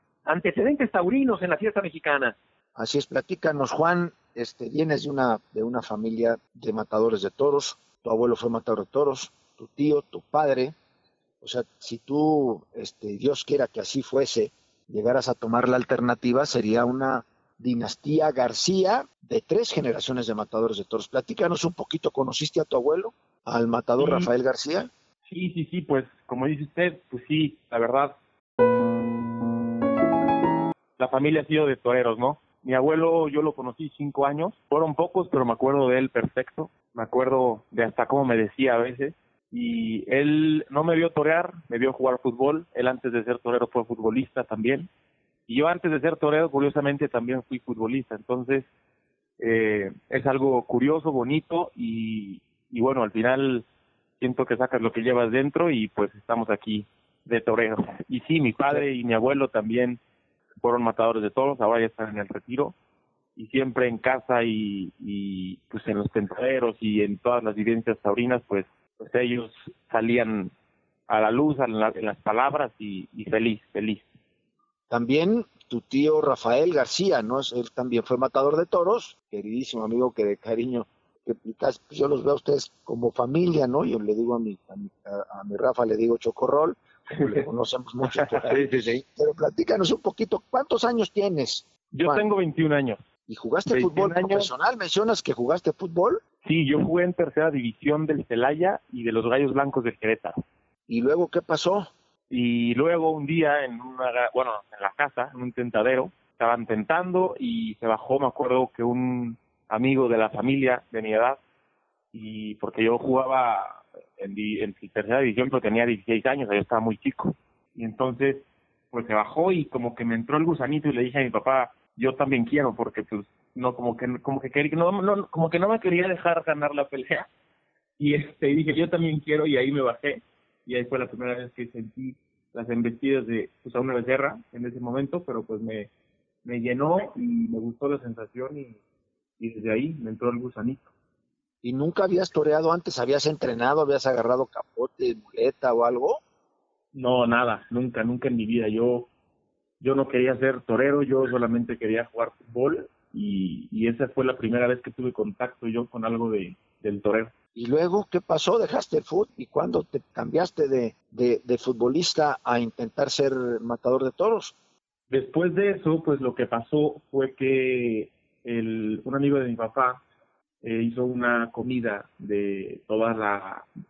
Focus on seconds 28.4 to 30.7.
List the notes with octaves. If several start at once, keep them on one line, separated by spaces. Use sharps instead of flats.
A#2 B4
A#2
A#2
A#2
A#2
A#2
C#4 C#5
E3 E5
G#5
C#4
G#5
E3 A#5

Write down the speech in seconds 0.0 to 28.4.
antecedentes taurinos en la fiesta mexicana. Así es, platícanos, Juan. Este, vienes de una, de una familia de matadores de toros. Tu abuelo fue matador de toros, tu tío, tu padre. O sea, si tú, este, Dios quiera que así fuese, llegaras a tomar la alternativa, sería una dinastía García de tres generaciones de matadores de toros. Platícanos un poquito, ¿conociste a tu abuelo? al matador Rafael García? Sí, sí, sí, pues como dice usted, pues sí, la verdad,